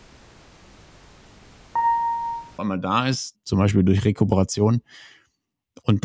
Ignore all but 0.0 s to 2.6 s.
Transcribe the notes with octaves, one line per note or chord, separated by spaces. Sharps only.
A#5